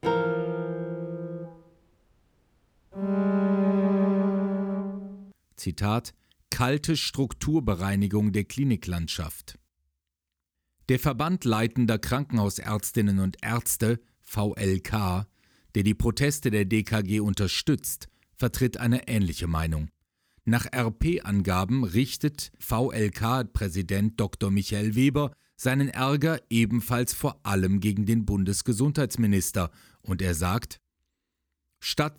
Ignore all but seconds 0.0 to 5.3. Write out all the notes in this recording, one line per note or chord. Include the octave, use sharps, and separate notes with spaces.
E3 F3 A#4
G3 G#3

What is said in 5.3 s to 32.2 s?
Zitat, kalte Strukturbereinigung der Kliniklandschaft. Der Verband leitender Krankenhausärztinnen und Ärzte, VLK, der die Proteste der DKG unterstützt, vertritt eine ähnliche Meinung. Nach RP-Angaben richtet VLK-Präsident Dr. Michael Weber seinen Ärger ebenfalls vor allem gegen den Bundesgesundheitsminister und er sagt, Statt